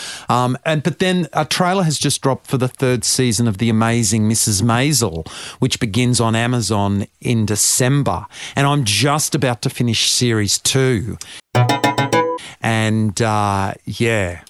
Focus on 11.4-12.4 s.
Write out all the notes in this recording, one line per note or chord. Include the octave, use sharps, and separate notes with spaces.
B2
C#3
C#3
C#3
E3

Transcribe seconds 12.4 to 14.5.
And uh, yeah.